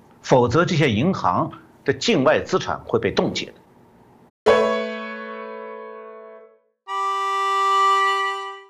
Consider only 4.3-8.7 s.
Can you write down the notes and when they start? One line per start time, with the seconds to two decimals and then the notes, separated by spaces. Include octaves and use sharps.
4.46 A3 B4 C#5
6.89 G4 B5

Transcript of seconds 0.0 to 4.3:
否则这些银行的境外资产会被冻结。